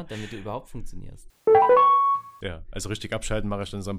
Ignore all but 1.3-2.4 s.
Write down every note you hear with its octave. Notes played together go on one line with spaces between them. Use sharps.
A4
G5
B5
B4
C#6